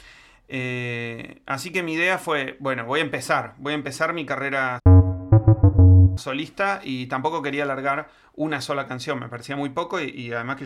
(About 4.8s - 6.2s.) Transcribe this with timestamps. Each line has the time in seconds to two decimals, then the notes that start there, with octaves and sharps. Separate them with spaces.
4.86 F#2
5.32 A2
5.47 A2
5.63 G2
5.78 F#2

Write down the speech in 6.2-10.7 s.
solista y tampoco quería alargar una sola canción, me parecía muy poco y, además que